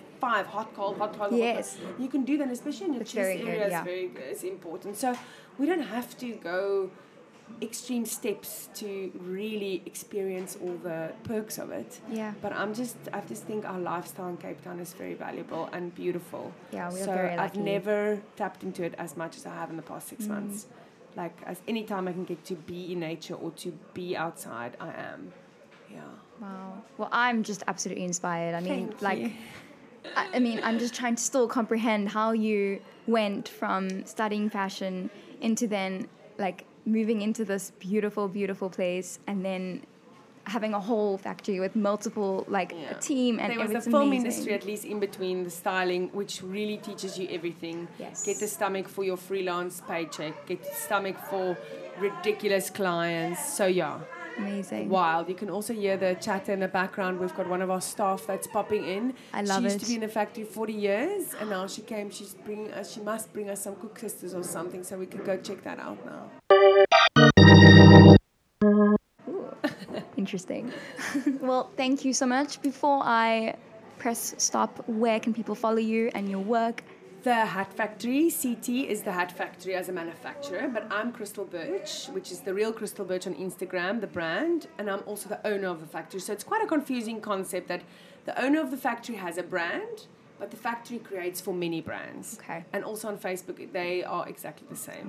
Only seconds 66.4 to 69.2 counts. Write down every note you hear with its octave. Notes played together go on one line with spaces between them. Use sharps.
G4 D5
E5 F5 G5 A#5 D6 D#6
D3 A#3 D#5 F#6
G2 D#3 E3 G3 A#5 A#6
G#3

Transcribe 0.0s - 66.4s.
five hot, cold, hot, cold. hot, Yes. cold. you can do that, especially in your It's chest good, area. yeah. It's very good. It's important. So we don't have to go extreme steps to really experience all the perks of it. Yeah. But I'm just, I just think our lifestyle in Cape Town is very valuable and beautiful. Yeah, we are so very I've. Mm. never tapped into it as much as I have in the past six months. Like as any time I can get to be in nature or to be outside, I am. Yeah. Wow. Well, I'm just absolutely inspired. I mean, Thank like. I, I mean, I'm just trying to still comprehend how you went from studying fashion into then like moving into this beautiful, beautiful place and then having a whole factory with multiple like Yeah. a team and there was the film amazing. industry at least in between the styling which really teaches you everything Yes. get the stomach for your freelance paycheck get the stomach for ridiculous clients so yeah amazing. wild you can also hear the chatter in the background we've got one of our staff that's popping in I love she used it. to be in the factory 40 years and now she came she's bringing us she must bring us some koeksisters or something so we can go check that out now